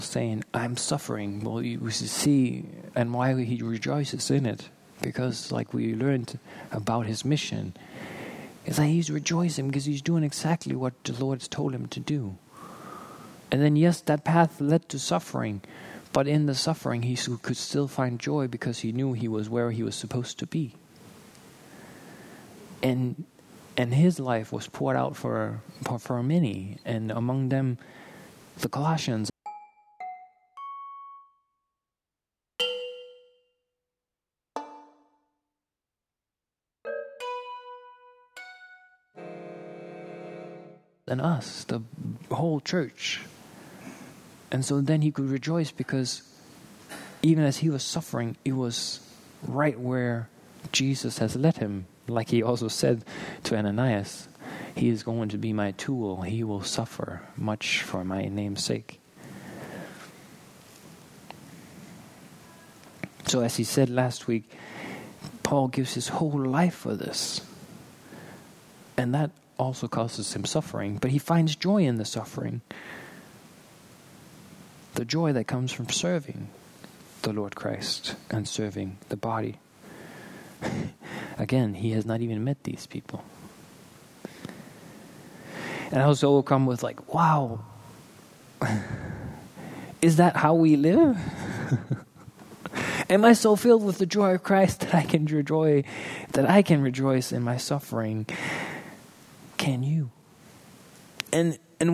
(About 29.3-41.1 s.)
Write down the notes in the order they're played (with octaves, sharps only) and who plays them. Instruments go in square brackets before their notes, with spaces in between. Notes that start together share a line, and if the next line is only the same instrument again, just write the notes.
[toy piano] G#5
F#5
[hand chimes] C#6
[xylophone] B4 F7 G7
[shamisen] D4
[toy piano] A#4 C#5 D5
[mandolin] B4
F#5
[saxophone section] D3 D#3 F3 G#3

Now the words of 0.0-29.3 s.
saying, I'm suffering, well, we see and why he rejoices in it. Because, like we learned about his mission, it's he's rejoicing because he's doing exactly what the Lord's told him to do. And then, yes, that path led to suffering, but in the suffering, he could still find joy because he knew he was where he was supposed to be. And and his life was poured out for for many, and among them, the Colossians